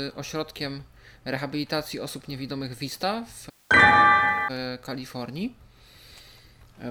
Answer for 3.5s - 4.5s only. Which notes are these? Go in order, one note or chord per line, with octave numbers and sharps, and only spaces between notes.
G#5 D6 G6 A6 B6